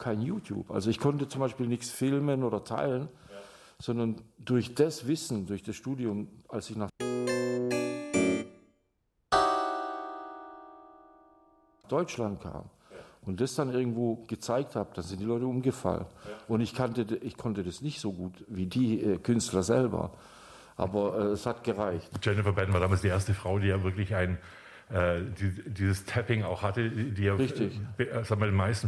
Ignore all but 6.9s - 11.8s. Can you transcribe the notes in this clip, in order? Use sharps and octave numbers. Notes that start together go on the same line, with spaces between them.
B2 G#4
C5 A5
D4 G#5
F#2 A2 D4 D6
D#4 E4 F#4 G4 C#5 F#5